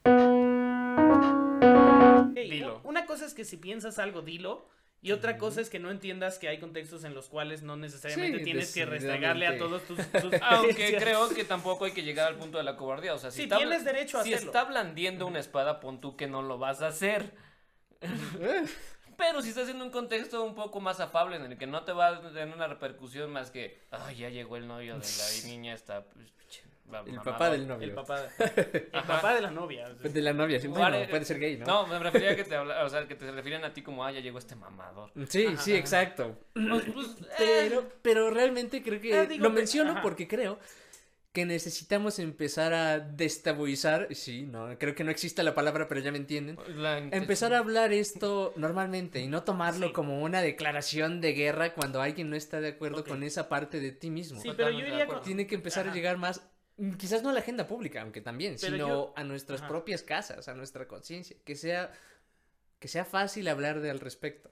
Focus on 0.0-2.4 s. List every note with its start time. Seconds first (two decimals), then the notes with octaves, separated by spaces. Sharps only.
0.06 B3
0.97 D#4
1.10 C#4
1.62 B3
1.75 C#4
1.87 C#4
2.01 B3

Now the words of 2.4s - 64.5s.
Dilo. Una cosa es que si piensas algo, dilo. Y otra cosa es que no entiendas que hay contextos en los cuales no necesariamente Sí, tienes que restregarle a todos tus, tus Aunque creo que tampoco hay que llegar al punto de la cobardía. O sea, si Sí, está tienes derecho a si hacerlo. está blandiendo una espada, pon tú que no lo vas a hacer. Pero si estás en un contexto un poco más afable en el que no te va a tener una repercusión más que, ay, ya llegó el novio de la niña, está pues, El mamador". papá del novio. El papá, el papá de la novia. o sea. De la novia, sí. Bueno, Vale. puede ser gay, ¿no? No, me refería a que te habla- o sea, que te refieren a ti como, ah, ya llegó este mamador. Sí, Ajá, sí, ajá. exacto. Pues, pues, eh, Pero, pero realmente creo que Ah, lo menciono ajá. porque creo que necesitamos empezar a destabuizar, sí, no, creo que no existe la palabra, pero ya me entienden. la Empezar a hablar esto normalmente y no tomarlo Sí. como una declaración de guerra cuando alguien no está de acuerdo con esa parte de ti mismo. Sí, pero yo de iría con... Tiene que empezar a llegar más, quizás no a la agenda pública, aunque también, Pero sino yo- a nuestras Ajá. propias casas, a nuestra conciencia, que sea, que sea fácil hablar de al respecto.